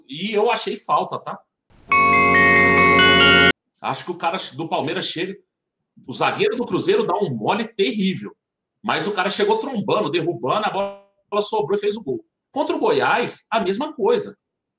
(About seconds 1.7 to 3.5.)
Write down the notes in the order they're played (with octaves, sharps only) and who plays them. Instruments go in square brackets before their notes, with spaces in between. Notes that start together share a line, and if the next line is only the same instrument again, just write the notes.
[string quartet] F2 C#3 F#3 A#3 [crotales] C#6 C#7
[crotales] C7
A#6
C7
C#6 C#7
F#6 F#7
F6 F7